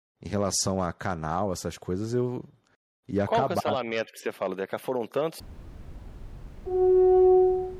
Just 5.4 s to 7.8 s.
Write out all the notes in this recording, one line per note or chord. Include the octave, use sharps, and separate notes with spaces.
F#4